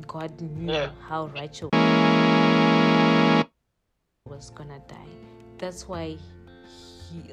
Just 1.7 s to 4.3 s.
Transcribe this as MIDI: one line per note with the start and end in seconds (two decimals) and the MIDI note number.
1.73 3.42 52
1.73 3.42 56
1.73 3.42 58
1.73 3.42 61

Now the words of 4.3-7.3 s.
was gonna die. That's why he